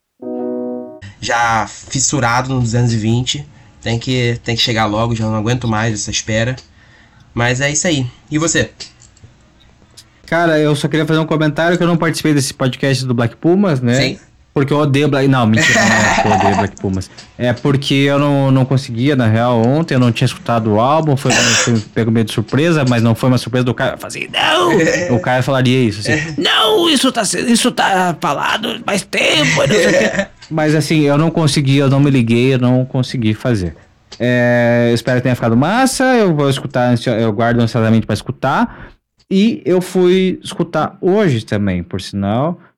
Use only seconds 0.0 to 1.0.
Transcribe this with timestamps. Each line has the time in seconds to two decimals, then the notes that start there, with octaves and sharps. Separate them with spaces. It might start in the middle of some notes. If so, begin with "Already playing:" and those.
0.22 B3 D#4 F#4
0.39 D#4 F#4